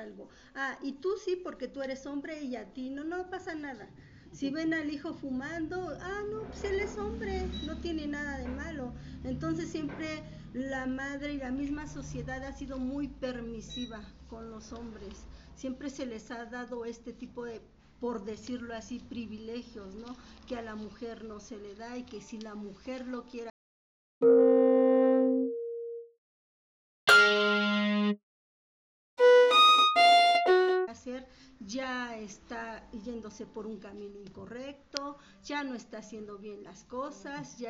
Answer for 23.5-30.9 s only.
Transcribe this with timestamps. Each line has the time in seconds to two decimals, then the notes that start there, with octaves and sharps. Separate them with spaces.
24.22 C4 A#4
27.09 G#3 F6
29.20 B4
29.53 D#6
29.97 F5
30.48 F#4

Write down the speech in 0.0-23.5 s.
algo. Ah, y tú sí porque tú eres hombre y a ti no, no pasa nada. Si ven al hijo fumando, ah, no, pues él es hombre, no tiene nada de malo. Entonces siempre la madre y la misma sociedad ha sido muy permisiva con los hombres. Siempre se les ha dado este tipo de por decirlo así, privilegios, ¿no? Que a la mujer no se le da y que si la mujer lo quiere